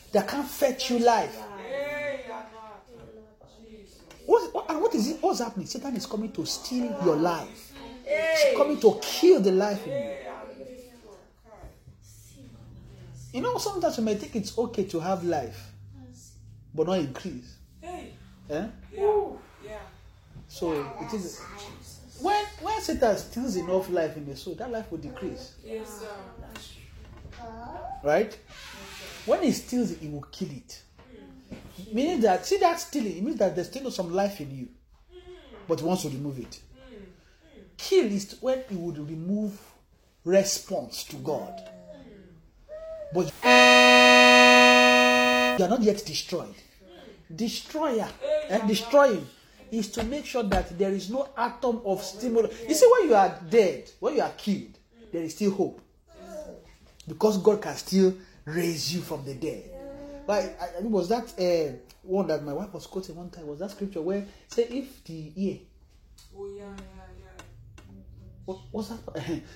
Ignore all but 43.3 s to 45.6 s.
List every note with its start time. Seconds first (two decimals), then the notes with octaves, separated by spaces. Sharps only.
43.44 B3 D#5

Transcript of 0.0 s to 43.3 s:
that can't fetch you life. Hey, you're not. Jesus. What, what, and what is it? What's happening? Satan is coming to steal your life. He's coming to kill the life in you. You know, sometimes you may think it's okay to have life, but not increase. Hey. Eh? Yeah. Yeah. So it is when when Satan steals enough life in the soul, that life will decrease. Yes, sir. Right? When he steals it, he will kill it. Meaning that see that stealing, it means that there's still some life in you. But wants to remove it. Kill is when he would remove response to God. But